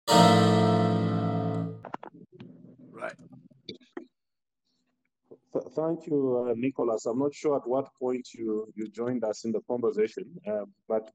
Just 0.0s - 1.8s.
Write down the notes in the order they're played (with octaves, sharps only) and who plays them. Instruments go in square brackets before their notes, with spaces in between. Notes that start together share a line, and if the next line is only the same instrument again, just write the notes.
[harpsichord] A1 F3 A3 D#4 A#4 D5